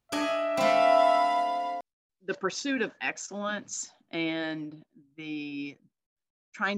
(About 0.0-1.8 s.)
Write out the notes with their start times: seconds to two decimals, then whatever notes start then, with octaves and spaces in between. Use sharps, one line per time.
0.12 D4 D#5 E5 G#5
0.57 A3 C4 F5 B5